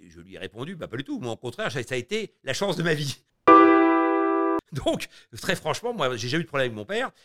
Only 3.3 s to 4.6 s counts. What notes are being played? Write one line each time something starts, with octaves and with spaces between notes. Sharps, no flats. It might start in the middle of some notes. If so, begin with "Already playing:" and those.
E4 G4 B4 D6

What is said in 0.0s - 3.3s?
Et je lui ai répondu bah, Pas du tout. Moi, au contraire, ça ça a été la chance de ma vie.